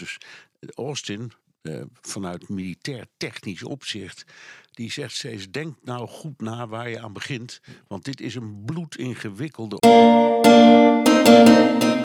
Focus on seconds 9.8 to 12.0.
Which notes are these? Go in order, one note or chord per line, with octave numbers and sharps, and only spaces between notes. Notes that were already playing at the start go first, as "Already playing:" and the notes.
A#3 D4
A#3 D4
C4 D#4
A#3 D4
C4 D#4
C4 D#4